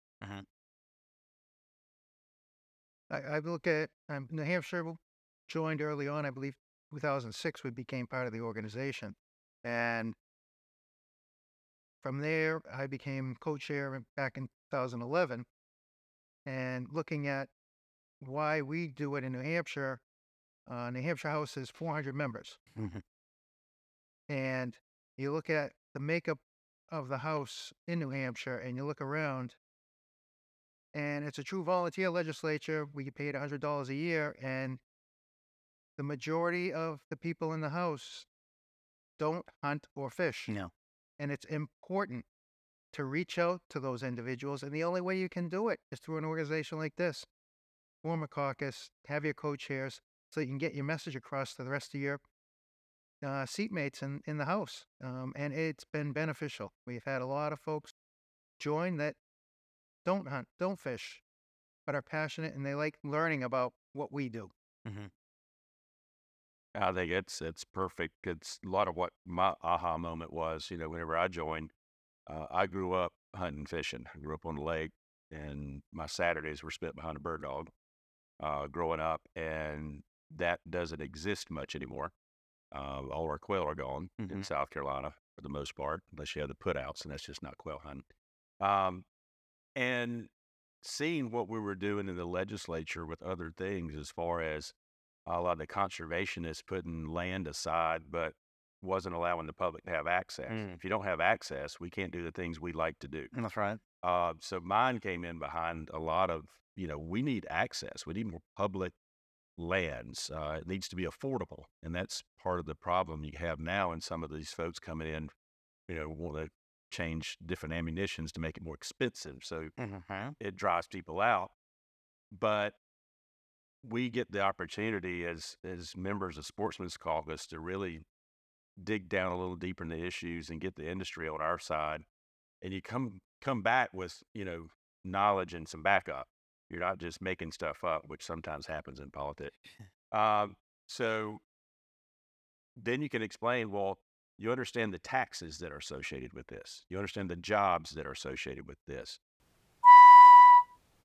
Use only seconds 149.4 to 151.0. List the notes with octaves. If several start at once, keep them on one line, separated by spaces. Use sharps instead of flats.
B5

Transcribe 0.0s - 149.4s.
Uh-huh. I, I, look at um, New Hampshire joined early on, I believe 2006, we became part of the organization. And from there, I became co chair back in 2011. And looking at why we do it in New Hampshire. Uh, New Hampshire House is 400 members. Mm-hmm. And you look at the makeup of the House in New Hampshire and you look around, and it's a true volunteer legislature. We get paid $100 a year, and the majority of the people in the House don't hunt or fish. No. And it's important to reach out to those individuals. And the only way you can do it is through an organization like this form a caucus, have your co-chairs, so you can get your message across to the rest of your uh, seatmates in, in the House. Um, and it's been beneficial. We've had a lot of folks join that don't hunt, don't fish, but are passionate and they like learning about what we do. Mm-hmm. I think it's it's perfect. It's a lot of what my aha moment was. You know, whenever I joined, uh, I grew up hunting, fishing. I grew up on the lake, and my Saturdays were spent behind a bird dog uh, growing up, and that doesn't exist much anymore. Uh, all our quail are gone mm-hmm. in South Carolina for the most part, unless you have the putouts, and that's just not quail hunting. Um, and seeing what we were doing in the legislature with other things, as far as a lot of the conservationists putting land aside, but wasn't allowing the public to have access. Mm. If you don't have access, we can't do the things we like to do. That's right. Uh, so mine came in behind a lot of, you know, we need access. We need more public lands. Uh, it needs to be affordable. And that's part of the problem you have now. And some of these folks coming in, you know, want to change different ammunitions to make it more expensive. So mm-hmm. it drives people out. But we get the opportunity as as members of Sportsman's Caucus to really dig down a little deeper in the issues and get the industry on our side. And you come come back with, you know, knowledge and some backup. You're not just making stuff up, which sometimes happens in politics. um, so then you can explain, well, you understand the taxes that are associated with this. You understand the jobs that are associated with this.